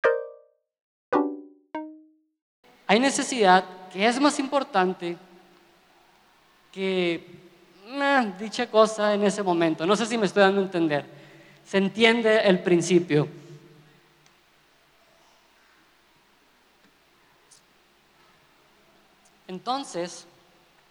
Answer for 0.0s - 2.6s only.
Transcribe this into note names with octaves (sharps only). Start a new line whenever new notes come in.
A#4 C5 D5 D#5 D6 G6
C#4 D4 F#4 G4 B4
D#4